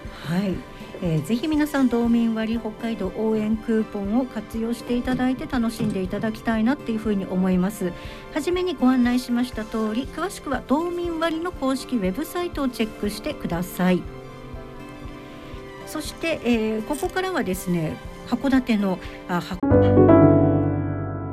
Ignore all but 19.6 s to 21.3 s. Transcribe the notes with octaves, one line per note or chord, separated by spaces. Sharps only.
C#4
G1 B3 D4
D3 F#4
C#4 E4
D3